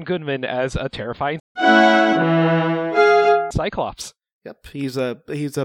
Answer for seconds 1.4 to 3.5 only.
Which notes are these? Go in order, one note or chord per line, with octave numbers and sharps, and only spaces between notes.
A3 C#4 E4 F#5
E3
G#4 F5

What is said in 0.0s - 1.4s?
Goodman as a terrifying